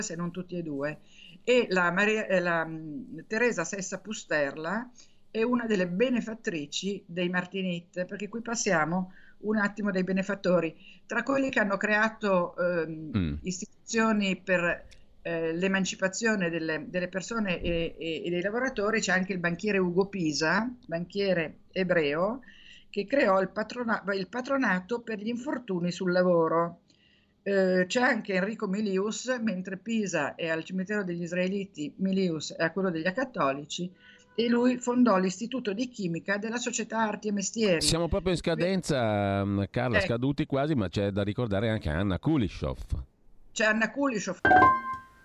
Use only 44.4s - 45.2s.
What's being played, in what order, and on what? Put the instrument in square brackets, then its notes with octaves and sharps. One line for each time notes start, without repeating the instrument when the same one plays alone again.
[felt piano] G6
F#5
G6
C6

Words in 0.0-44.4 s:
se non tutti e due, e la, Maria, eh, la mm, Teresa Sessa Pusterla è una delle benefattrici dei Martinit, perché qui passiamo un attimo dai benefattori, tra quelli che hanno creato eh, mm. istituzioni per eh, l'emancipazione delle, delle persone e, e, e, dei lavoratori c'è anche il banchiere Ugo Pisa, banchiere ebreo, che creò il, patrona, il patronato per gli infortuni sul lavoro. Eh, c'è anche Enrico Milius, mentre Pisa è al cimitero degli israeliti, Milius è a quello degli acattolici, e lui fondò l'Istituto di Chimica della Società Arti e Mestieri. Siamo proprio in scadenza, Carla, eh. scaduti quasi, ma c'è da ricordare anche Anna Kulishov. C'è Anna Kulishov,